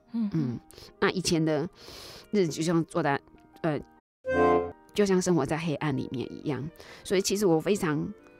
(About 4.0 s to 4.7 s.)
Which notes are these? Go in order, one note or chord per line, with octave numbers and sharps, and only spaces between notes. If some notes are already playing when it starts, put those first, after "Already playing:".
F2 D3 F3 C5